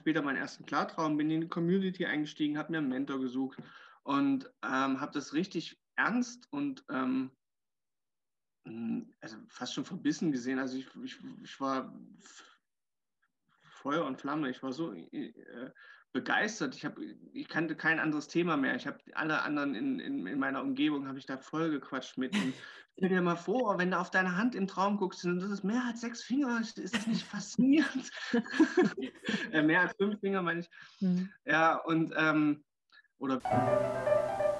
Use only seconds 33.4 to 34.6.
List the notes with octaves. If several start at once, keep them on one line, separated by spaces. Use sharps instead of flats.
F#5
C2 B2 G3 C4 E5
D5
E5
C5
D5
E5
G5
D5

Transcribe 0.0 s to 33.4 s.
später meinen ersten Klartraum, bin in die Community eingestiegen, habe mir einen Mentor gesucht und ähm, habe das richtig ernst und ähm, also fast schon verbissen gesehen. Also ich, ich, ich war Feuer und Flamme. Ich war so äh, begeistert. Ich, hab, ich kannte kein anderes Thema mehr. Ich habe alle anderen in, in, in meiner Umgebung habe ich da voll gequatscht mit. Und stell dir mal vor, wenn du auf deine Hand im Traum guckst und das ist mehr als sechs Finger, ist das nicht faszinierend? äh, mehr als fünf Finger meine ich. Mhm. Ja, und ähm, oder